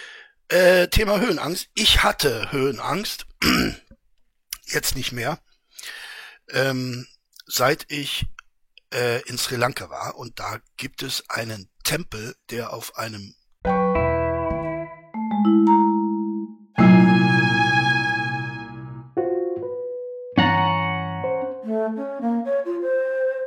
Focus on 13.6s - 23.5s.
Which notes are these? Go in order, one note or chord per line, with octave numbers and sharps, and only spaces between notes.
F#3 B4 G5 C#6
E2 B2 E4
D#3
A3
G#3
E4
A#5
C2 A#2 F#3 A3 G#5 C7
F4 F#4 C5
B4
G2 E3 C#4 F#5 A#5 A6
C5
A3
C#4
A#3
C#5
F4
C5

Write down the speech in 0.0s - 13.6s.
Äh, Thema Höhenangst. Ich hatte Höhenangst. Jetzt nicht mehr. Ähm, seit ich äh, in Sri Lanka war. Und da gibt es einen Tempel, der auf einem